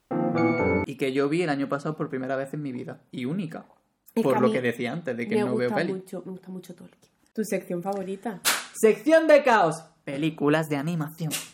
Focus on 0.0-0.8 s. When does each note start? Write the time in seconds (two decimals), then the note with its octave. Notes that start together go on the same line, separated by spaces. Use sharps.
0.11 D#3 F3 A#3 C4
0.34 A#2 E3 B3 D6 F6 C#7
0.58 F#2 G3 D4 A4 C5 C#7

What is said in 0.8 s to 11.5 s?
Y que yo vi el año pasado por primera vez en mi vida. Y única. Es por que lo que decía antes, de que no veo peli. mucho, me gusta mucho Tolkien. ¿Tu sección favorita? Sección de caos. Películas de animación.